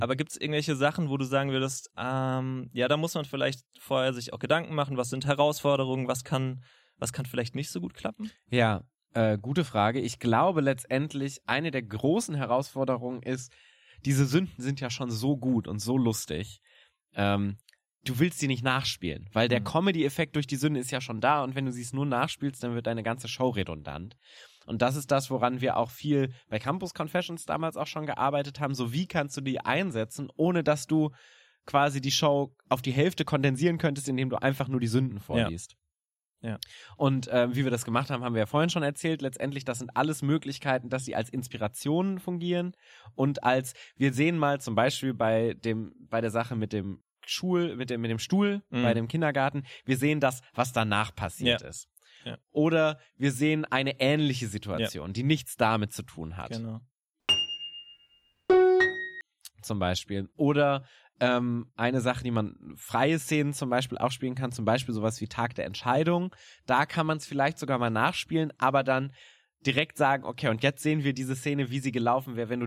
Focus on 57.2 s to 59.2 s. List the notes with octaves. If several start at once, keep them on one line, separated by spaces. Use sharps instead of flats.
F7
F#4
A#6